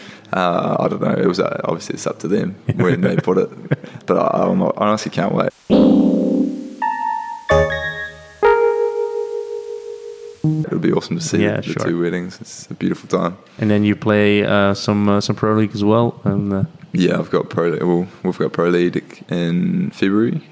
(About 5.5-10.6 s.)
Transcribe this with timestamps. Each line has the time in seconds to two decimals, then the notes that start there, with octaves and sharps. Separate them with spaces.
5.70 F#3 G#3 A3 B3 C4 D4
6.82 A5 A#5
7.49 D#2 G#4 C#5 D#5 C#6 A6
7.70 G#6 A#6
8.43 G#4 A#4
10.44 D#3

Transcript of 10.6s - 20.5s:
It'll be awesome to see Yeah, the sure. two weddings. It's a beautiful time. and then you play uh, some uh, some pro league as well, and uh, Yeah, I've got pro. Well, we've got pro league in February.